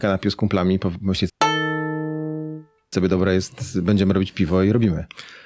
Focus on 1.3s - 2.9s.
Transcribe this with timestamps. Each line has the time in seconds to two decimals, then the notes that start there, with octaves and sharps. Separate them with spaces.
1.41 D#3 A4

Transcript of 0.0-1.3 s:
kanapie z kumplami, pomyśleć